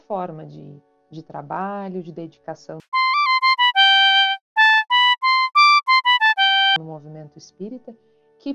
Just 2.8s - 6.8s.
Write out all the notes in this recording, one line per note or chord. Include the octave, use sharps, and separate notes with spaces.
C6
D6
C6
C6
B5
G5
A5
B5
C6
D6
C6
B5
A5
G5